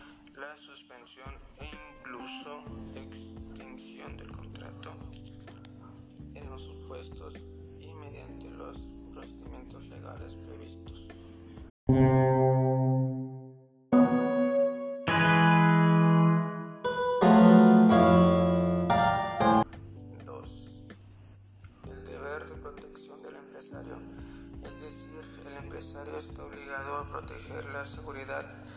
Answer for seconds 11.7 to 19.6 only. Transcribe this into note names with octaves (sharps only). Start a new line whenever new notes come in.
C3
B3 C#5
E3 G#3 G#4 B4
B4
F3 F#3 A3 B3 F4
F2 E4 C#5 F5
D5 F5 G5 A#5
A2 C5 G5 G#5